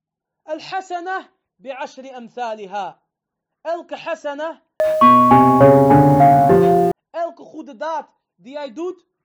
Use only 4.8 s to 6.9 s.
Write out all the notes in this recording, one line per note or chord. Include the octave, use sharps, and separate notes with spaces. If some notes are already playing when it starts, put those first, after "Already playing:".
Already playing: D#5
B2 C#6
C3 G#5
C#3 C#5
D3 G#5
F5
F3 G4